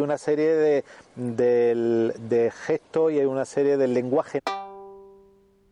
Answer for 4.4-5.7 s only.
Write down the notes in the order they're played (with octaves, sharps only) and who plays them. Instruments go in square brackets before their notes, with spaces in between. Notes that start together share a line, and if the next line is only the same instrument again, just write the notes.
[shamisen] G3 G4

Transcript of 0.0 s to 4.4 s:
una serie de, de gestos y hay una serie de lenguaje